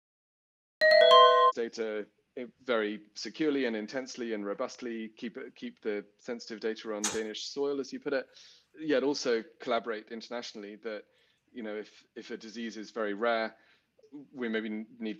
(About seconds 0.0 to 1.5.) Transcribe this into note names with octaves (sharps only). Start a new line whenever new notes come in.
D#5
E5
B4
C6